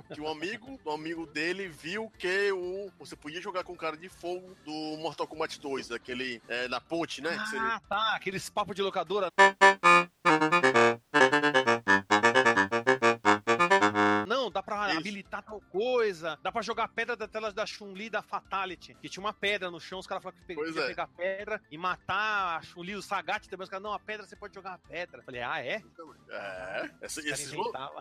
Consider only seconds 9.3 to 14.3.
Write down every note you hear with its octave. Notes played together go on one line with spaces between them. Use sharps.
G3
G3
F3
F3
D#3
D#3
F3
C3
A#2
D3
C3
D3
D3
C3
A#2
G2
G#2
A#2
C3
A#2
G2
A#2
C3
A#2
G#2
A#2
F3
G3
G#2
G#2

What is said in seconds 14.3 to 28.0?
Não, dá pra Isso. habilitar tal coisa. Dá pra jogar pedra da tela da Chun-Li da Fatality. Que tinha uma pedra no chão, os caras falaram que Pois podia é. pegar pedra e matar a Chun-Li, o Sagat também. Os caras, não, a pedra você pode jogar a pedra. Falei, ah, é? É, esse, esses